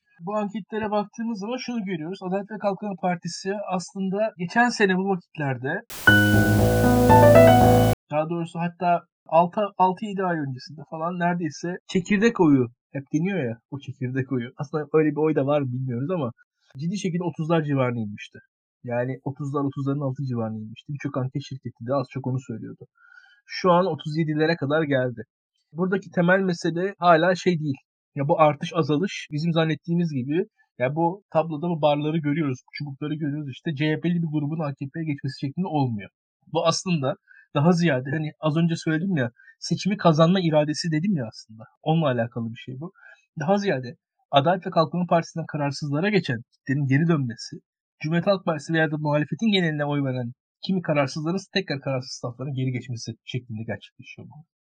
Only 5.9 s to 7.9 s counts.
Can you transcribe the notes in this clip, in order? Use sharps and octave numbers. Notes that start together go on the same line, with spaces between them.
G#2 F#6
A1
A1
B3
A1 A5
D5
B3 E5
F#5
A1